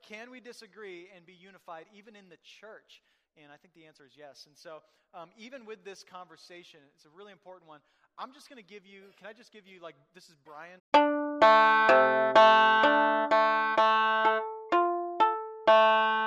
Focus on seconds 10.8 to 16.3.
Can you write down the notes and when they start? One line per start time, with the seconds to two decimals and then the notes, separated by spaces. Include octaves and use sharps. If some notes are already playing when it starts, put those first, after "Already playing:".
10.94 D4
11.42 A3
11.89 C3
12.35 A3
12.83 D4
13.31 A3
13.77 A3
14.25 A4
14.72 F4
15.20 A4
15.67 A3